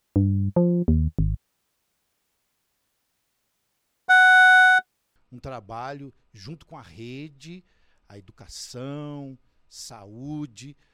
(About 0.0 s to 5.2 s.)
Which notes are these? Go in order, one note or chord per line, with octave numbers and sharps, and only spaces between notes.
G2
F3
D#2
G#1
F#5